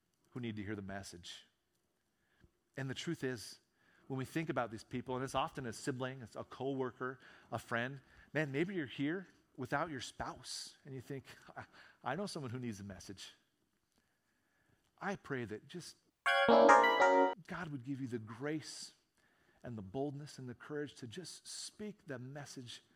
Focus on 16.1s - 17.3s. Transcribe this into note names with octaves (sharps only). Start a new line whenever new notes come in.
C#5 F5 G5 F#6 G#6
A#3 C#4 D4 E4
G#4 A#4 C5 D5
B5
C#4 F#4 A#4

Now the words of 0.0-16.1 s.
who need to hear the message. And the truth is, when we think about these people, and it's often a sibling, it's a coworker, a friend, man, maybe you're here without your spouse, and you think, I know someone who needs a message. I pray that just